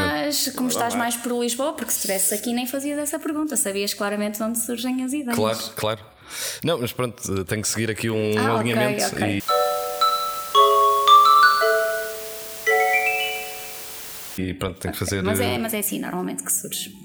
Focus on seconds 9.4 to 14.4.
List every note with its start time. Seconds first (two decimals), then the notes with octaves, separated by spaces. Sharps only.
9.48 B4 D5 F#5 E6
10.01 E6
10.55 G#4 C#5 E5 C#6
11.08 D6
11.25 E6
11.43 F#6
11.61 A4 E5
12.67 A4 C#5 F#5 B6
12.80 C#7
12.93 D7
13.06 E7
13.20 F#7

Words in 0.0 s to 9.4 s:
mas como estás mais por Lisboa, porque se estivesse aqui nem fazias essa pergunta, sabias claramente de onde surgem as ideias. Claro, claro. Não, mas pronto, tenho que seguir aqui um Ah, alinhamento ok.